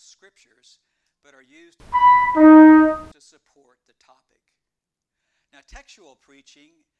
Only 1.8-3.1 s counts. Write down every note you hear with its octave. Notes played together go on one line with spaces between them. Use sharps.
B5
D#4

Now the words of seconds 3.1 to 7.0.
to support the topic. Now, textual preaching